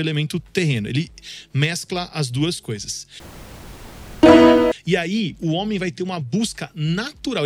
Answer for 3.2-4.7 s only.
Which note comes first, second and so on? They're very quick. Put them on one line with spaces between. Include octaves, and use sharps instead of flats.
D#4 B3 E4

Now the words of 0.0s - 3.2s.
elemento terreno. Ele mescla as duas coisas.